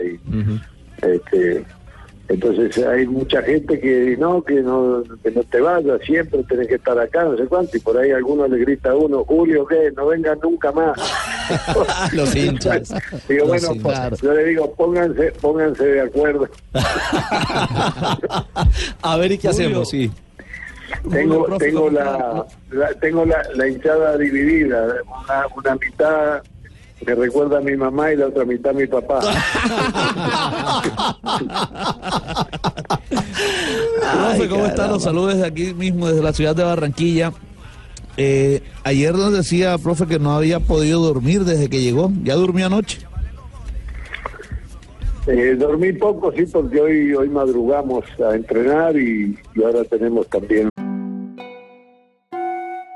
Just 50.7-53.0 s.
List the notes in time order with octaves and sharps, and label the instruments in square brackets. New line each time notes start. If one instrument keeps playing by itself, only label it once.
[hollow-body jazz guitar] G3 B3
B4 F#5
[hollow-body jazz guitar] F4 [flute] F#5